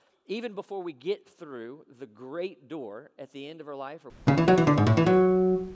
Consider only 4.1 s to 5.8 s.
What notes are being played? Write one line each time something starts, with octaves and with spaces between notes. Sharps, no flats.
C#3
E3
F#3
E3
D3
G#2
A2
E3
F#3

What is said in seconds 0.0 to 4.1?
even before we get through the great door at the end of our life or